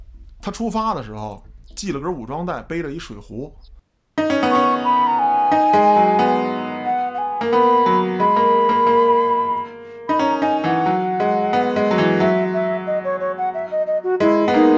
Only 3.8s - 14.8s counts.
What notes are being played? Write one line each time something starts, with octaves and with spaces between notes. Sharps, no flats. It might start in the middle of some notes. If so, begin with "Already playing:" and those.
D#4
C#4
B3
C#4 C#6
B5
A#5
G#5
D#4
G#3
F#3
B3
F#5
F#5
G#5
A#3
B3 B5
F#3
G#3 B5
A#3
A#3
A#3
D#4 B5
C#4 A#5
D#4 G#5
E3 F#5
F#3
G#3
B3
G#3
F#3
E3
F#3 E5
E5
D#5
C#5
C#5
F#5
E5
D#5
D#5
F#4
G#3 E4
B3
A#3 D#4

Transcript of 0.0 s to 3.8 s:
他出发的时候系了根武装带，背着一水壶，